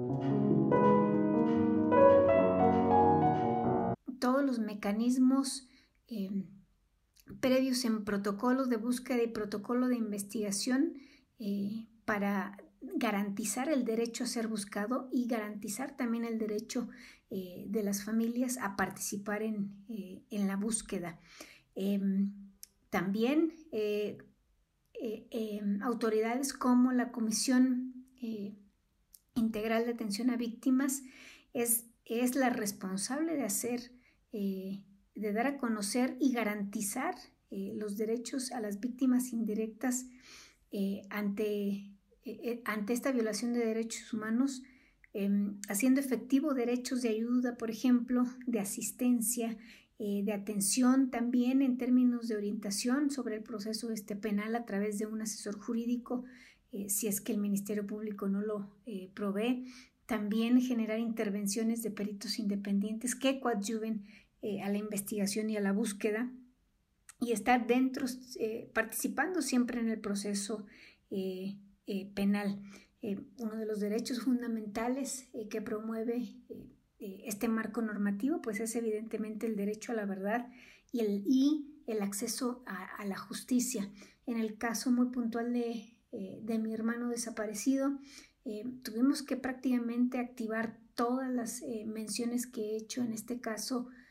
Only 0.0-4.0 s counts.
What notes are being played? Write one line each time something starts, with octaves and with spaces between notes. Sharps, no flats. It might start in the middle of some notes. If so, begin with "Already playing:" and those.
Already playing: B2
C#3
G#3
E3
G#3 B4
D#4
D#4
A#3
G#2
D#4
B4
F#2 C#5
F#2
E5
F#2
A#3 F#5
F#2
G#5
D#3
A#2 F#5
A#2
B1